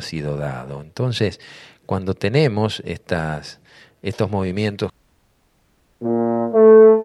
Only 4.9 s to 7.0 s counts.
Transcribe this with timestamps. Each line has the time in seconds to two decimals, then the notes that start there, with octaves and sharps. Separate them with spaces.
6.02 A#2
6.53 A3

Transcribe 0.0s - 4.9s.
sido dado. Entonces, cuando tenemos estas, estos movimientos